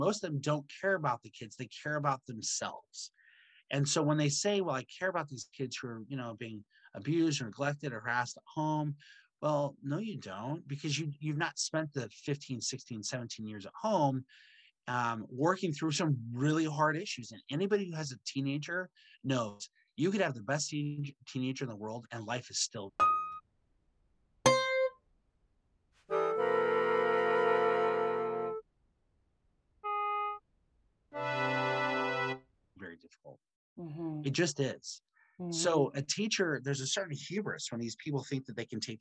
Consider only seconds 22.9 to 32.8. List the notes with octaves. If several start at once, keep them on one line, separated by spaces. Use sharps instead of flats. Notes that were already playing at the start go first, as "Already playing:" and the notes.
D#6
C5
E3 G3 A4 D#6
C3 F3 A#3 A#4 B4 B5
G#4
C3 D4 B4 E5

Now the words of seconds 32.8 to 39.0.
very difficult. Mm-hmm. It just is. Mm-hmm. So a teacher, there's a certain hubris when these people think that they can take